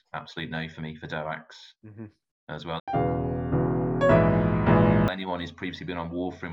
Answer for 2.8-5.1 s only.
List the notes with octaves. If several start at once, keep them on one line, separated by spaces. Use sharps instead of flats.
G5
E1 E2 C#3 F5
E1 E2 C#3
C#5
A#1 G#2 E3 E5
A#1 G#2 E3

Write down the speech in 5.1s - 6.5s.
Anyone who's previously been on warfarin